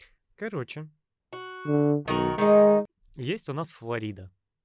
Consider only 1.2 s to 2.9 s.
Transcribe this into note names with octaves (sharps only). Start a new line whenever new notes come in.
F#4
D3
B1 D#3 F#4 A#4
D#3 G#3 D#4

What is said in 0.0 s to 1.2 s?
Короче,